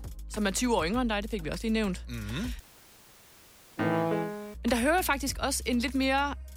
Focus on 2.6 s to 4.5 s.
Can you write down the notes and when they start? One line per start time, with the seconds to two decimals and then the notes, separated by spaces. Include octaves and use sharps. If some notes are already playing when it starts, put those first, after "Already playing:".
3.79 A2 D#3 E3
4.11 G#3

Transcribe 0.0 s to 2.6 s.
Som er 20 år yngre end dig. Det fik vi også lige nævnt. Mm-hmm.